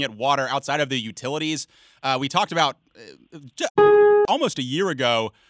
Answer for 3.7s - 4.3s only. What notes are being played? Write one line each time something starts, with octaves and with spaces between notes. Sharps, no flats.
G#4